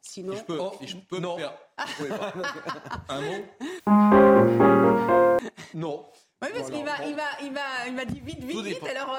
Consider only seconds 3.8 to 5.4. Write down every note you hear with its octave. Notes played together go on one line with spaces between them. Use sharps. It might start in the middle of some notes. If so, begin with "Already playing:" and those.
G#3
C#4 G4 C5
A#2
G3 C#4 G#4
A#3
F4 C5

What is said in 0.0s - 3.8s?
Sinon, je peux, si je peux non. un mot?